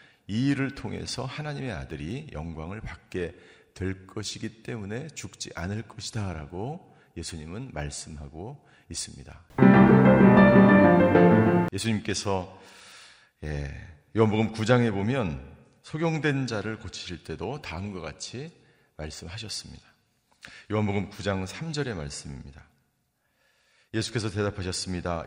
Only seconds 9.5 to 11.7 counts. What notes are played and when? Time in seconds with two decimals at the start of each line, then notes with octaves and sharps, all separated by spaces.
9.58 C3 G3
9.74 C2 G4
9.89 C3 G3 A4
10.05 C2 C5
10.20 B2 G3
10.37 C2 D5
10.52 B2 G3
10.68 G2 D5
10.84 F3
11.00 G2 C5
11.15 F3 A4
11.31 A2
11.46 F3